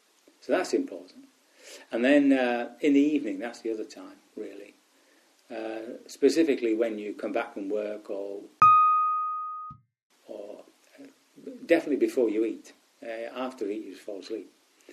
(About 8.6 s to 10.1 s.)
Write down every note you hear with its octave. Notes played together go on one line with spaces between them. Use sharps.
D#6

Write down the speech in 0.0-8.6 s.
So that's important. And then uh, in the evening, that's the other time, really. Uh, specifically when you come back from work or,